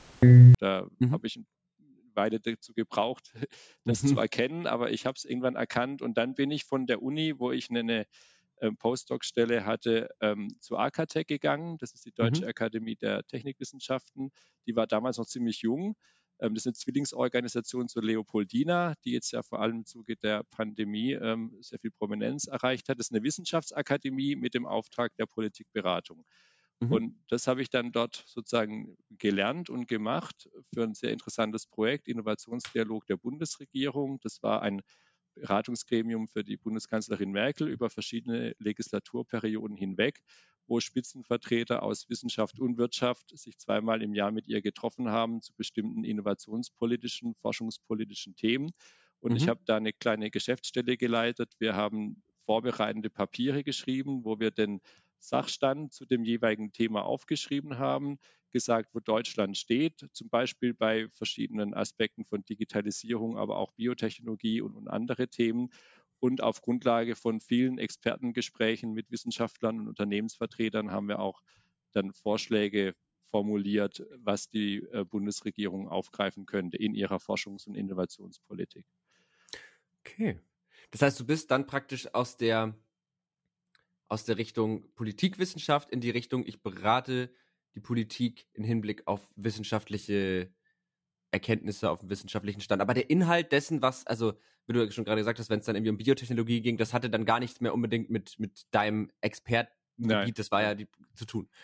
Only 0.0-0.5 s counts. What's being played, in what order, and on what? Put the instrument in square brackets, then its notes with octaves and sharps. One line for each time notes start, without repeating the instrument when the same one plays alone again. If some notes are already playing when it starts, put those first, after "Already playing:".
[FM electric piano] B2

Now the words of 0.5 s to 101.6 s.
Da mhm. habe ich eine Weile dazu gebraucht, das mhm. zu erkennen, aber ich habe es irgendwann erkannt und dann bin ich von der Uni, wo ich eine, eine Postdoc-Stelle hatte, ähm, zu AKTEC gegangen. Das ist die Deutsche mhm. Akademie der Technikwissenschaften. Die war damals noch ziemlich jung ähm, das ist eine Zwillingsorganisation zur Leopoldina, die jetzt ja vor allem im Zuge der Pandemie ähm, sehr viel Prominenz erreicht hat. Das ist eine Wissenschaftsakademie mit dem Auftrag der Politikberatung. Mhm. Und das habe ich dann dort sozusagen gelernt und gemacht für ein sehr interessantes Projekt, Innovationsdialog der Bundesregierung. Das war ein Beratungsgremium für die Bundeskanzlerin Merkel über verschiedene Legislaturperioden hinweg, wo Spitzenvertreter aus Wissenschaft und Wirtschaft sich zweimal im Jahr mit ihr getroffen haben zu bestimmten innovationspolitischen, forschungspolitischen Themen. Und mhm. ich habe da eine kleine Geschäftsstelle geleitet. Wir haben vorbereitende Papiere geschrieben, wo wir den Sachstand zu dem jeweiligen Thema aufgeschrieben haben, gesagt, wo Deutschland steht, zum Beispiel bei verschiedenen Aspekten von Digitalisierung, aber auch Biotechnologie und, und andere Themen. Und auf Grundlage von vielen Expertengesprächen mit Wissenschaftlern und Unternehmensvertretern haben wir auch dann Vorschläge formuliert, was die äh, Bundesregierung aufgreifen könnte in ihrer Forschungs- und Innovationspolitik. Okay. Das heißt, du bist dann praktisch aus der aus der Richtung Politikwissenschaft in die Richtung, ich berate die Politik in Hinblick auf wissenschaftliche Erkenntnisse auf dem wissenschaftlichen Stand. Aber der Inhalt dessen, was, also, wie du schon gerade gesagt hast, wenn es dann irgendwie um Biotechnologie ging, das hatte dann gar nichts mehr unbedingt mit, mit deinem Expertengebiet, das war ja die, zu tun.